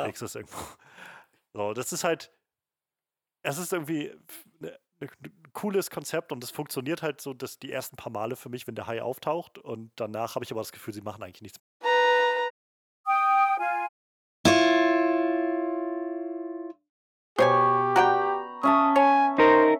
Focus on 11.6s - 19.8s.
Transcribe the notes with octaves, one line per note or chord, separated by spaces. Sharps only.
B4 A#5
G5 D#6
F4 G#5
E4 F4 C#5
B2 G4 C5 C#5 G#5 B5 C#6
F#4 D5 G5 A#5 B5
C#4 E5 A5 D#6
C#5 G#5
D#4 A#4 C5